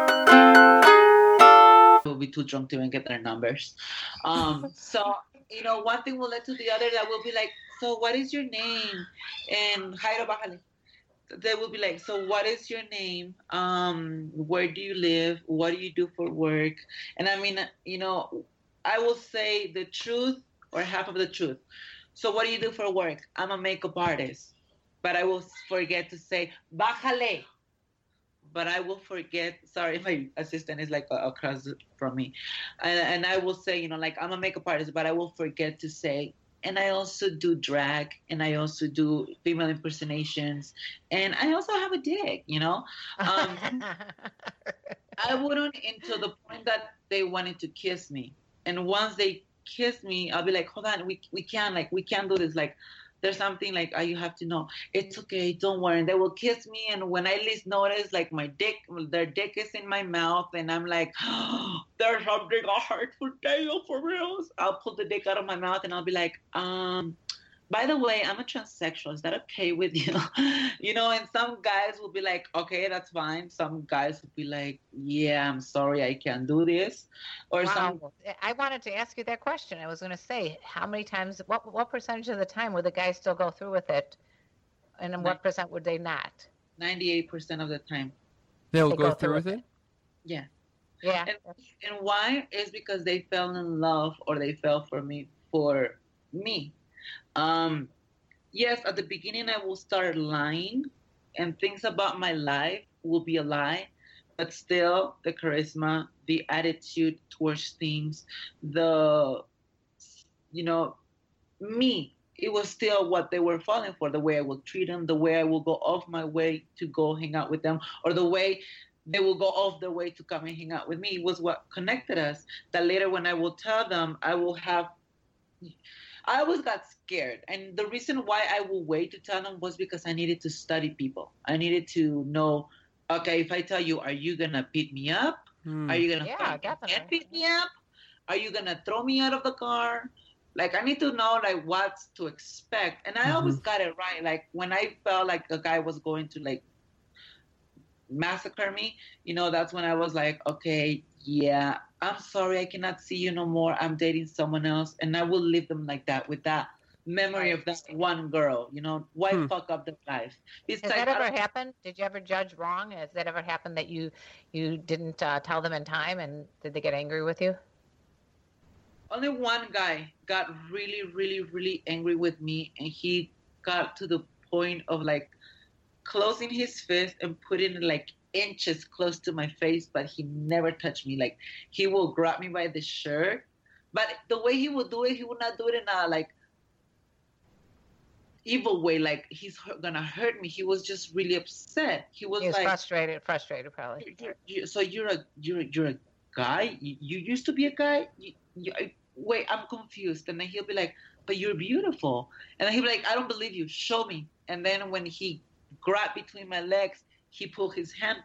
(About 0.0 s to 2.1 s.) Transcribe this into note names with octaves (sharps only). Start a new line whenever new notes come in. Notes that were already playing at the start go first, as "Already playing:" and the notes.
Already playing: C4 D#4
F#6
C4 F4 A4 F#6
F#6
A#3 D#4 G#4 F#6
D4 F4 A4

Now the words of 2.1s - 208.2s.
will be too drunk to even get their numbers. Um, so you know, one thing will lead to the other. That will be like, so what is your name? And Jairo Bajale they will be like, so what is your name? Um, where do you live? What do you do for work? And I mean, you know, I will say the truth or half of the truth. So what do you do for work? I'm a makeup artist, but I will forget to say bájale. But I will forget. Sorry, my assistant is like across from me, and, and I will say, you know, like I'm a makeup artist, but I will forget to say and I also do drag and I also do female impersonations and I also have a dick, you know. Um, I wouldn't until the point that they wanted to kiss me, and once they kiss me, I'll be like, hold on, we we can't like we can't do this like there's something like oh, you have to know. It's okay don't worry. And they will kiss me and when i least notice like my dick their dick is in my mouth and i'm like oh, there's something for Dale for real i'll pull the dick out of my mouth and i'll be like um by the way, I'm a transsexual. Is that okay with you? you know, and some guys will be like, okay, that's fine. Some guys will be like, yeah, I'm sorry, I can't do this. Or wow. some. I wanted to ask you that question. I was going to say, how many times, what what percentage of the time would the guys still go through with it, and what percent would they not? Ninety-eight percent of the time. They'll they go, go, through, with it. it? Yeah. Yeah. And, and why is because they fell in love or they fell for me for me um, yes, at the beginning, I will start lying, and things about my life will be a lie, but still, the charisma, the attitude towards things, the, you know, me, it was still what they were falling for the way I will treat them, the way I will go off my way to go hang out with them, or the way they will go off their way to come and hang out with me was what connected us. That later, when I will tell them, I will have I always got scared. And the reason why I will wait to tell them was because I needed to study people. I needed to know, okay, if I tell you, are you going to beat me up? Hmm. Are you going to yeah, beat me up? Are you going to throw me out of the car? Like, I need to know, like, what to expect. And I mm-hmm. always got it right. Like, when I felt like a guy was going to, like, massacre me, you know, that's when I was like, okay, yeah, I'm sorry, I cannot see you no more. I'm dating someone else. And I will leave them like that with that memory of that one girl. You know, why hmm. fuck up their life? It's Has like, that ever happened? Did you ever judge wrong? Has that ever happened that you you didn't uh, tell them in time, and did they get angry with you? Only one guy got really, really, really angry with me, and he got to the point of like closing his fist and putting like inches close to my face, but he never touched me. Like he will grab me by the shirt, but the way he would do it, he would not do it in a like evil way. Like he's gonna hurt me. He was just really upset. He was, he was like frustrated. Frustrated, probably. You're, you're, so you're a you're you're a guy. You, you used to be a guy. You, wait, I'm confused. And then he'll be like, "But you're beautiful." And then he'll be like, "I don't believe you. Show me." And then when he grabbed between my legs he pulled his hand